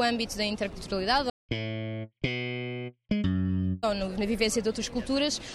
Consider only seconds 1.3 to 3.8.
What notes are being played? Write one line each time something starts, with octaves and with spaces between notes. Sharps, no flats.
A2
B2
G#3
F#2